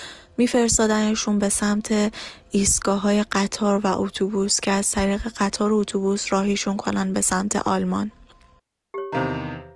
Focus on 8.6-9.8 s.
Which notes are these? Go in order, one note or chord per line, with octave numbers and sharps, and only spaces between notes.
G4 C#5
E2 C3 D#3 C5 F5 A#5